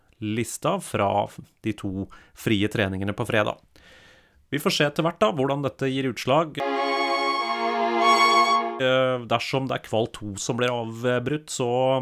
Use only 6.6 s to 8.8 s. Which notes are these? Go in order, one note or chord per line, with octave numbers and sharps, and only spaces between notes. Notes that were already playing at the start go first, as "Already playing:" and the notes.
Already playing: C#4 F4 G#4
C#6
A#3 F4 G#4
C#6